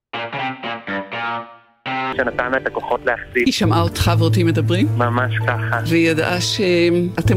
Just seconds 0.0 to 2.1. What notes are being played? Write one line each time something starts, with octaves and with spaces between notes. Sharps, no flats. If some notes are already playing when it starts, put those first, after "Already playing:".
A#2
C#3
C3
A#2
G2
A#2
C3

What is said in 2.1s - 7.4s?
שנתן לה את הכוחות להחזיק. היא שמעה אותך ואותי מדברים? ממש ככה. והיא ידעה שאתם